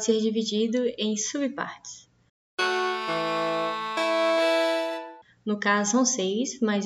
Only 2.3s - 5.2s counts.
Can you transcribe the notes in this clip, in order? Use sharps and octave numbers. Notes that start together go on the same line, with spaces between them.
A3 F#4
E3
E4
B4 A5